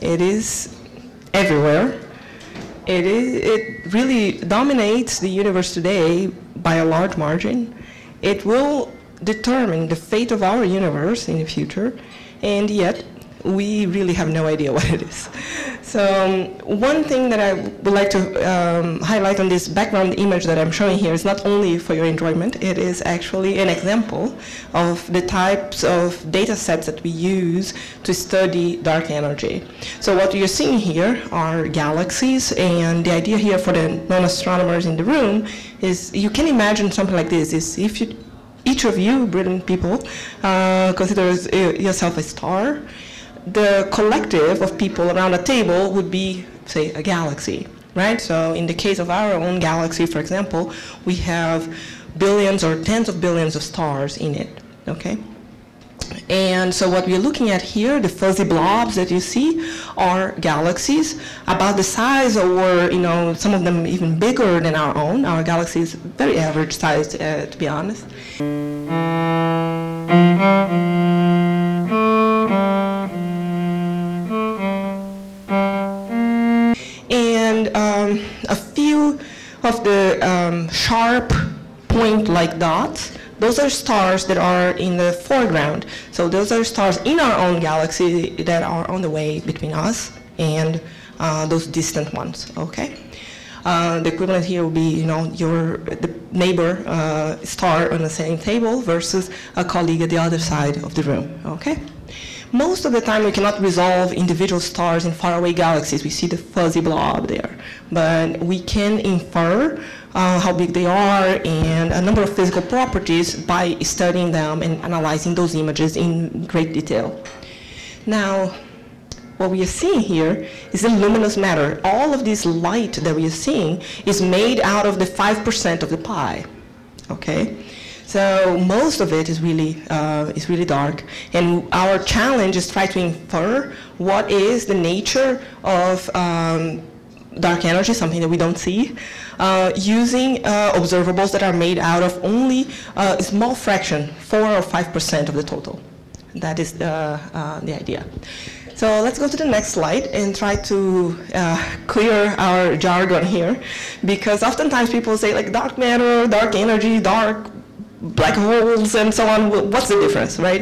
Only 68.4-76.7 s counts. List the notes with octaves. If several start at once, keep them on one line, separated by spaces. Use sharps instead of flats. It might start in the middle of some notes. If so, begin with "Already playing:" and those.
Already playing: D3
E3
F3
G3
F3
A3
G3
F3
A3
G3
G3
A#3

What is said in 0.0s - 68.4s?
It is everywhere. It is. It really dominates the universe today by a large margin. It will determine the fate of our universe in the future, and yet we really have no idea what it is. So um, one thing that I would like to um, highlight on this background image that I'm showing here is not only for your enjoyment, it is actually an example of the types of data sets that we use to study dark energy. So what you're seeing here are galaxies, and the idea here for the non-astronomers in the room is you can imagine something like this, is if you each of you, brilliant people, uh, considers yourself a star, the collective of people around a table would be, say, a galaxy, right? So in the case of our own galaxy, for example, we have billions or tens of billions of stars in it, okay? And so what we're looking at here, the fuzzy blobs that you see, are galaxies about the size or, you know, some of them even bigger than our own. Our galaxy is very average size, uh, to be honest.